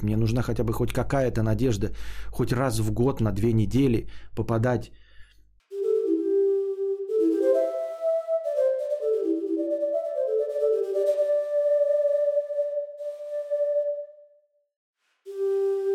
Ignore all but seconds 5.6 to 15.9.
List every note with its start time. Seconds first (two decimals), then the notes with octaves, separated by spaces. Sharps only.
5.72 G4
5.83 A4
5.95 G4
6.06 E4
6.17 G4
7.08 A4
7.19 E4
7.31 G4
7.42 C5
7.54 E5
8.44 D5
8.56 C5
8.79 D5
8.90 D5
9.01 A4
9.13 G4
9.23 E4
9.35 G4
9.46 E4
9.58 D5
9.70 D5
9.81 D5
9.93 E5
10.04 D5
10.15 C5
10.27 A4
10.38 D5
10.49 D5
10.60 A4
10.72 G4
10.83 G4
10.94 D5
11.06 D5
11.18 D5
12.99 D5
15.27 G4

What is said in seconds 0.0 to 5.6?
Мне нужна хотя бы хоть какая-то надежда, хоть раз в год на две недели попадать